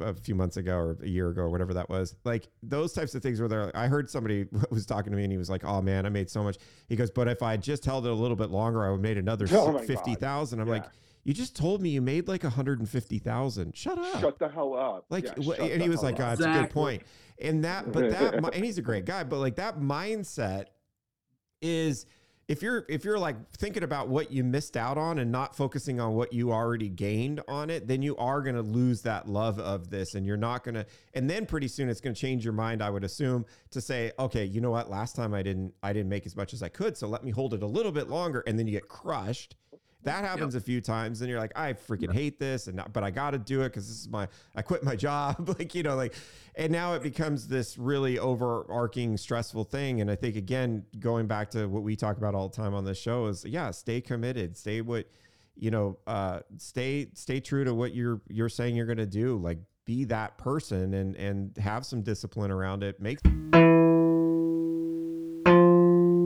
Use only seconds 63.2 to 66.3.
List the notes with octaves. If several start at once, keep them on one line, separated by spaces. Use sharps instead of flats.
D#3
E3
F3